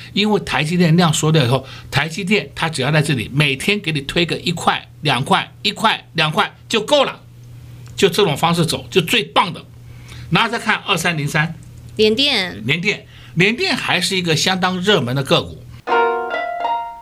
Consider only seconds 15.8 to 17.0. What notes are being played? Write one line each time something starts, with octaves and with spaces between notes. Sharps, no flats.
B3 F4 F#4 A#4
E5 F5
F5 A#5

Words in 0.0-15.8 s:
因为台积电量缩掉以后，台积电它只要在这里每天给你推个一块、两块、一块、两块就够了，就这种方式走就最棒的。然后再看二三零三，联电，联电，联电还是一个相当热门的个股，